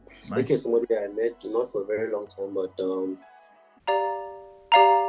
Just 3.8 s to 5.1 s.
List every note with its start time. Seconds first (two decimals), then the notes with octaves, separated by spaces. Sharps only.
3.87 G4 D5 F5 A#5
4.72 G4 D5 F5 A#5